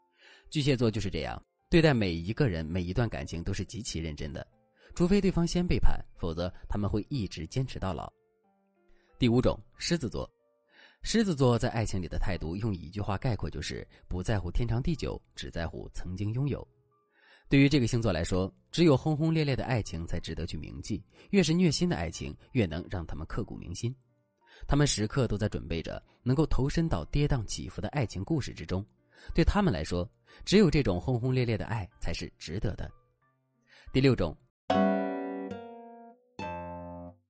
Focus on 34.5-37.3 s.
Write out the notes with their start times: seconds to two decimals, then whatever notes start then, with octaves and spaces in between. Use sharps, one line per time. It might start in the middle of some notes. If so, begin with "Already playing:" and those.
34.70 G3 B3 C#4 C#5 E5 F#5
35.51 A#3
36.39 F2 A5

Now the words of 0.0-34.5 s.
巨蟹座就是这样，对待每一个人、每一段感情都是极其认真的。除非对方先背叛，否则他们会一直坚持到老。第五种，狮子座，狮子座在爱情里的态度，用一句话概括就是不在乎天长地久，只在乎曾经拥有。对于这个星座来说，只有轰轰烈烈的爱情才值得去铭记，越是虐心的爱情，越能让他们刻骨铭心。他们时刻都在准备着，能够投身到跌宕起伏的爱情故事之中。对他们来说，只有这种轰轰烈烈的爱才是值得的。第六种。